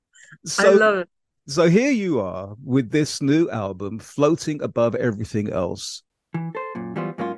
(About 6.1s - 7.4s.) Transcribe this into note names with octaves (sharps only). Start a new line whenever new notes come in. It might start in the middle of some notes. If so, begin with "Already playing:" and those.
E3
A4 C5
F#2 A#2
E3 F#3 G3 B3 F4 C5
G#2 F#3 A#3 C#4 E4 F4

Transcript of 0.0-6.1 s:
so I love it so here you are with this new album floating above everything else.